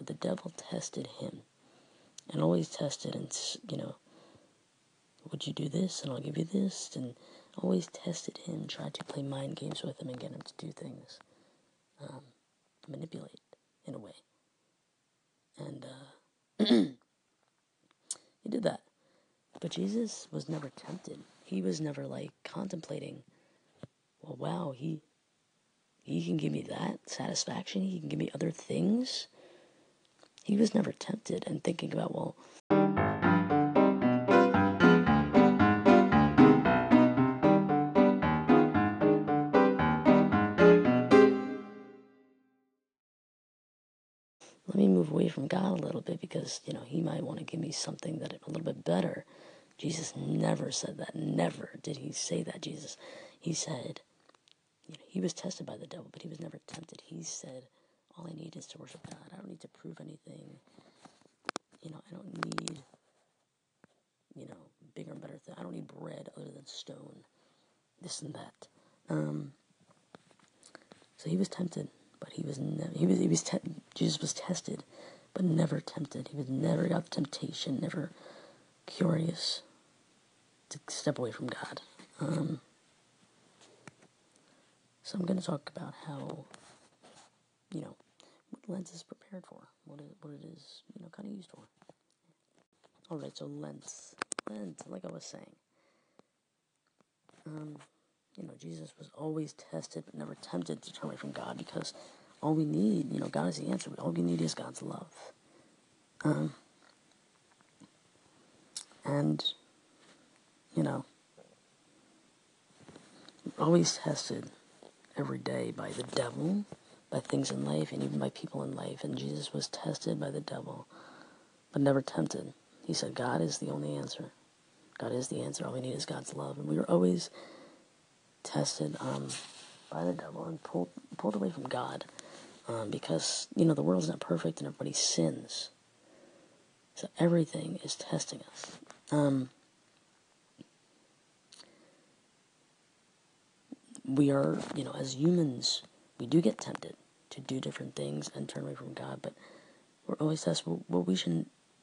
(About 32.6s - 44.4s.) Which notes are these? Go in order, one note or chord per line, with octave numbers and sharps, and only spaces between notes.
D#3 G3 D4
G#1
G2 F3
D3
G3 C4 D#4
B2
G3 C4 F4 B4
G2
F3 G#3 B3
D2
D3 G3 B3
G#2
G3 B3 F4
D2
C3 D#3 G#3 B3
B1
B2 B3 D#4
C3
D#3 G3
D3
G3 B3 D4
D#2
D#3 B3 F4 G#4
G#2
D#3 G#3 D4
D3
G3 C4 G4 B4
D#2
D#3 G3 B3 D#4
G#2
F3 G#3 D4 G#4
B2
G#3 C4 G4